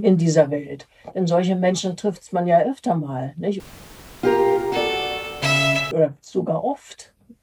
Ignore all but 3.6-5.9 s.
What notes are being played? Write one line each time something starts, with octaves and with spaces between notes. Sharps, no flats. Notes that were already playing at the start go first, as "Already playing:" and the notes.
F4 G4 A#4
F#4 A4 D5
C#3 E5